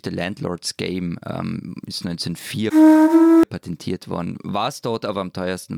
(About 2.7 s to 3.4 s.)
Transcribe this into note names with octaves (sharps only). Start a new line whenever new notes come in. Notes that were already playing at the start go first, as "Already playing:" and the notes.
D#4
E4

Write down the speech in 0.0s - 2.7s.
The Landlord's Game, ähm, ist 1904